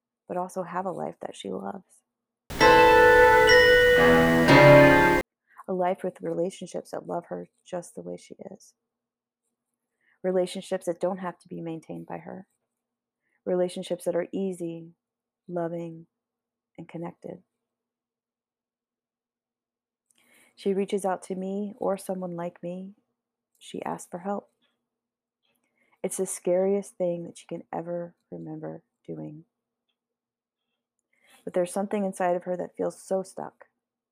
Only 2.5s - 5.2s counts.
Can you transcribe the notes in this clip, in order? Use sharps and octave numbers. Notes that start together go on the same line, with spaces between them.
E4 A4 B4 C5 B6
A#6 B6 F#7
E2
C#3 F3 G3 C#4 D#4 G6 C7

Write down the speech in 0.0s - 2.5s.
but also have a life that she loves.